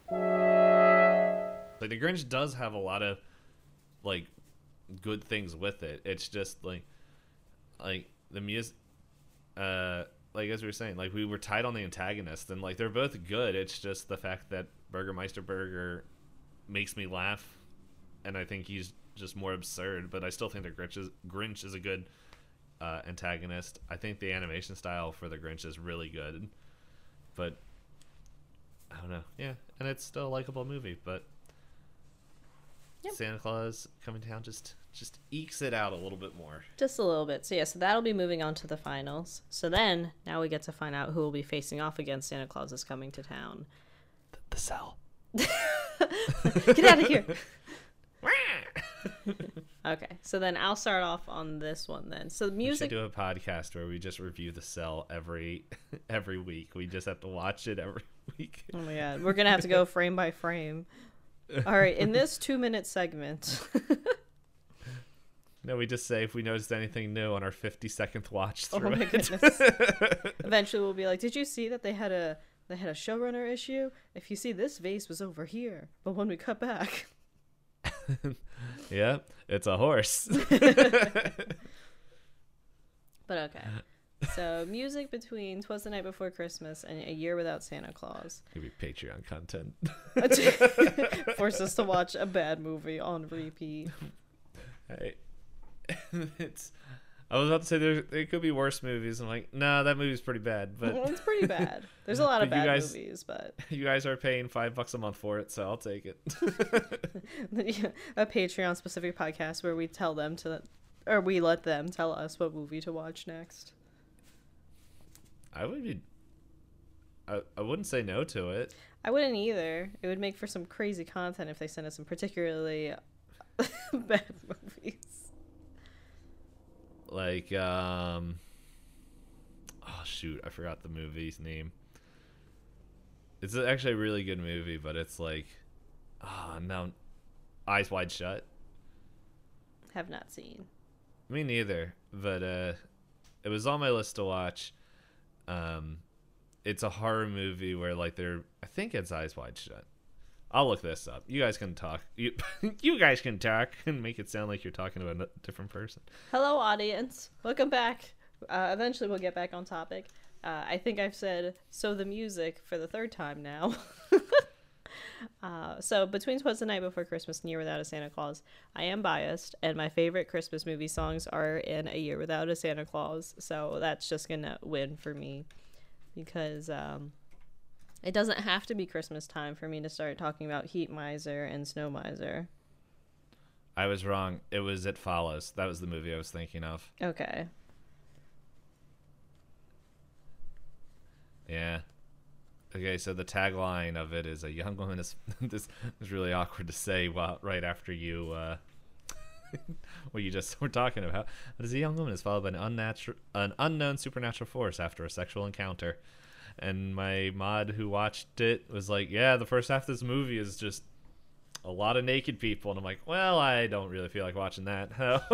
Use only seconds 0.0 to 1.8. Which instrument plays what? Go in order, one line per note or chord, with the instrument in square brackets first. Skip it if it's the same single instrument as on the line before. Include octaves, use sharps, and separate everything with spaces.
[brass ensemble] F#3 D4 F#4 G#4 D#5 E5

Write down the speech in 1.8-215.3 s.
Like the Grinch does have a lot of like good things with it. It's just like like the music uh like as we were saying like we were tied on the antagonist and like they're both good. It's just the fact that Burgermeister Burger makes me laugh and I think he's just more absurd but I still think the Grinch is Grinch is a good uh, antagonist I think the animation style for the Grinch is really good but I don't know yeah and it's still a likable movie but Yep. Santa Claus coming down just just ekes it out a little bit more Just a little bit. So yeah, so that'll be moving on to the finals. So then now we get to find out who will be facing off against Santa Claus is coming to town. the cell Get out of here. okay, so then I'll start off on this one then. So the We should music do a podcast where we just review the cell every every week. We just have to watch it every week. Oh my god, we're gonna have to go frame by frame. All right, in this two-minute segment, No, we just say if we noticed anything new on our fifty second watch oh my it. goodness. Eventually, we'll be like, "Did you see that they had a they had a showrunner issue? If you see, this vase was over here, but when we cut back, yeah, it's a horse. but okay." So, music between "Twas the Night Before Christmas" and "A Year Without Santa Claus" Could be Patreon content. force us to watch a bad movie on repeat. Hey, it's. I was about to say there there could be worse movies. I'm like, nah, that movie's pretty bad. But it's pretty bad. There's a lot of bad guys- movies, but you guys are paying five bucks a month for it, so I'll take it. a Patreon specific podcast where we tell them to, or we let them tell us what movie to watch next. I would be. I, I wouldn't say no to it. I wouldn't either. It would make for some crazy content if they sent us some particularly bad movies. Like, um. Oh, shoot. I forgot the movie's name. It's actually a really good movie, but it's like. Ah, no. Eyes Wide Shut. Have not seen. Me neither, but uh, it was on my list to watch. Um, it's a horror movie where like they're I think it's Eyes Wide Shut. I'll look this up. You guys can talk. You you guys can talk and make it sound like you're talking to a different person. Hello, audience. Welcome back. Uh, eventually, we'll get back on topic. Uh, I think I've said so the music for the third time now. Uh, so between "Twas the Night Before Christmas" and "Year Without a Santa Claus," I am biased, and my favorite Christmas movie songs are in "A Year Without a Santa Claus." So that's just gonna win for me because um, it doesn't have to be Christmas time for me to start talking about Heat Miser and Snow Miser. I was wrong. It was It Follows. That was the movie I was thinking of. Okay. Yeah. Okay, so the tagline of it is a young woman is this is really awkward to say while right after you uh what you just were talking about. But as a young woman is followed by an unnatural an unknown supernatural force after a sexual encounter. And my mod who watched it was like, Yeah, the first half of this movie is just a lot of naked people and I'm like, Well, I don't really feel like watching that.